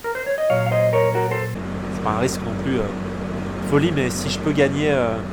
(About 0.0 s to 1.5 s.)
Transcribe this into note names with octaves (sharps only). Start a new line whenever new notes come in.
A#4
C5
C#5
D#5
A#2 F#3 C#5 F5
F5
C5 D#5
A#4 C#5
F#4 A#4
A4 C5